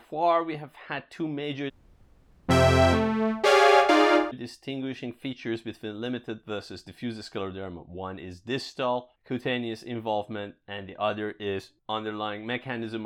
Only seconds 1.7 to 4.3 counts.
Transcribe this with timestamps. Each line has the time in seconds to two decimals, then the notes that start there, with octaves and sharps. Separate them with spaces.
2.49 F2 C3 E5 G5
2.92 A3
3.44 G4 G#4 C#5 D5 F5 G#5
3.89 D#4 F4 G#4 D5 F5